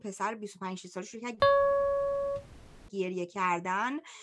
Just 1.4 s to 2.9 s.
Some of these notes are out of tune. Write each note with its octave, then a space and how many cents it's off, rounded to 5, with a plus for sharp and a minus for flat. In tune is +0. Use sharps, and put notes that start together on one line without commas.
C#5 +15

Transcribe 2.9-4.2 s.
گریه کردن